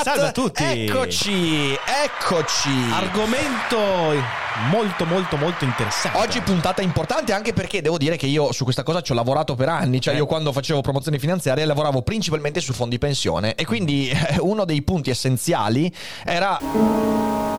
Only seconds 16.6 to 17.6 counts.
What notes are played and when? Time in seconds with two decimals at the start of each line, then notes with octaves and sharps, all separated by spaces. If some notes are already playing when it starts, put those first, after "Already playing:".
Already playing: F#2 D#3 G#3 C#4 D#4
16.74 A3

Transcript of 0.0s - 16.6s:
salve a tutti. Eccoci, eccoci. Argomento molto molto molto interessante. Oggi puntata importante anche perché devo dire che io su questa cosa ci ho lavorato per anni, cioè Eh. io quando facevo promozioni finanziarie lavoravo principalmente su fondi pensione e quindi eh, uno dei punti essenziali era